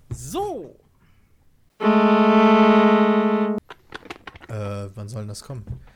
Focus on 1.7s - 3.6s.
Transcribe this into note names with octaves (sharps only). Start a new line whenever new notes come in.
G#3 A3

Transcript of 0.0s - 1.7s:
So.